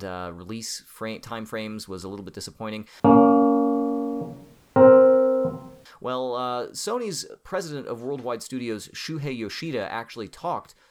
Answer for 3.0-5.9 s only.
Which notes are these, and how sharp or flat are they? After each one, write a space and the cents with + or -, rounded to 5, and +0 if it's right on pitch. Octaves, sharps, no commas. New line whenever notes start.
A#3 +0 C#4 +25
C4 +0 A#4 +0